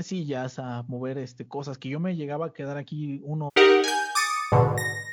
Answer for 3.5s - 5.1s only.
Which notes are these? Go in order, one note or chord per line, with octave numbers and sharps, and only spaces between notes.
D#4 G4 A#4 F#5
G#5 G6
D6 D#6 A6 C#7
G#2 B2 D3
A#6